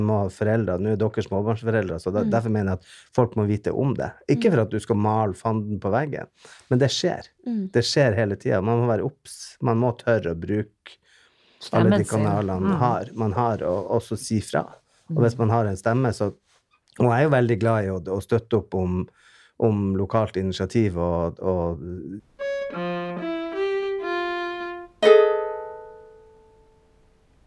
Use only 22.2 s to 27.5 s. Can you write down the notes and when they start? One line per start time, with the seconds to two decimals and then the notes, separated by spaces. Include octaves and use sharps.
22.40 C#5
22.73 F3
23.20 E4
23.55 G4
24.02 F4
25.02 G#4 A4 B4 D#5